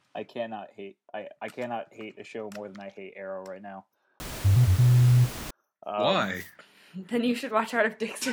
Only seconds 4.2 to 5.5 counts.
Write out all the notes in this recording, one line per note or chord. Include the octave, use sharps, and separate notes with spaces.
G2
B2
F#2
B2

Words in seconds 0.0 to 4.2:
I cannot hate I, I cannot hate a show more than I hate Arrow right now.